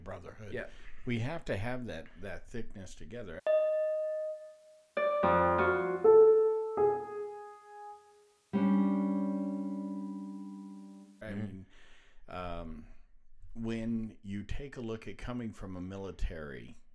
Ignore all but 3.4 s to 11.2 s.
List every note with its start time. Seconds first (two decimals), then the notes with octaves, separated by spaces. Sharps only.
3.47 D#5
4.97 D5
5.23 F2
5.58 F4 F#4
6.04 A4
6.77 G#4
8.53 G3 C#4 D4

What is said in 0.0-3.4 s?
brotherhood. Yeah. We have to have that that thickness together.